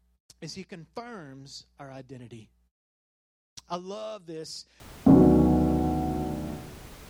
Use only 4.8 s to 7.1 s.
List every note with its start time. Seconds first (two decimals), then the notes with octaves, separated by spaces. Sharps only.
5.06 D2 B2 D3 D#3 F#3 C#4